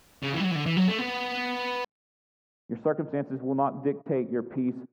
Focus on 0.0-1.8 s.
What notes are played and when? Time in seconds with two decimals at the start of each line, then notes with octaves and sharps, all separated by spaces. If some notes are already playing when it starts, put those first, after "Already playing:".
0.22 C#3
0.33 E3
0.40 G3
0.44 F#3
0.51 E3
0.55 D3
0.66 E3
0.77 F#3
0.88 A3
0.99 B3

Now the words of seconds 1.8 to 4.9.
Your circumstances will not dictate your peace.